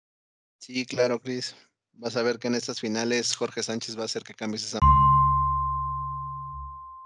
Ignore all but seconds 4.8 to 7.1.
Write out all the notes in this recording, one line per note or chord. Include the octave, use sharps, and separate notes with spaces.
C#2 C6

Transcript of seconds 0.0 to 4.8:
Sí, claro, Cris. Vas a ver que en estas finales Jorge Sánchez va a hacer que cambies esa